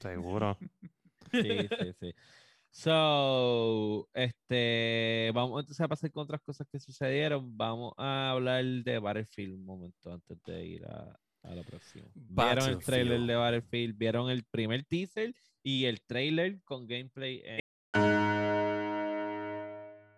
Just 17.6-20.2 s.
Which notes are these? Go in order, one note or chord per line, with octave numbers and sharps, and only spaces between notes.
G#2 F#6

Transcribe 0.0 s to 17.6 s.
Seguro. sí, sí, sí. So, este, vamos entonces a pasar con otras cosas que sucedieron. Vamos a hablar de Battlefield un momento antes de ir a, a lo próximo. Vieron el trailer de Battlefield, vieron el primer teaser y el trailer con gameplay en